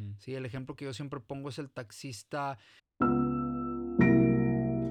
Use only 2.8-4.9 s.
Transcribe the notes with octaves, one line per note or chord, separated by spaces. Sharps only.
C#2 B3 E6
C2 F#3 A#3 E4 A#6 D7